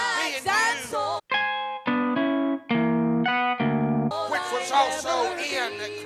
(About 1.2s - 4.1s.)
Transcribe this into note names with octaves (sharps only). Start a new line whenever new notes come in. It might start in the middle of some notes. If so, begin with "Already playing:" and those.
C5 G#5
B3 D4
C#4 E4
E3 A#3
B3 F#5
D2 A#3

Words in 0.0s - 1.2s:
be in you,